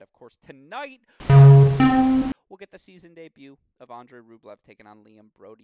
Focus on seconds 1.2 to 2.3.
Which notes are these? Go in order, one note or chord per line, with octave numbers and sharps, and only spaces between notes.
C#3
C4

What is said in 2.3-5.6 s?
we'll get the season debut of Andre Rublev taking on Liam Broady.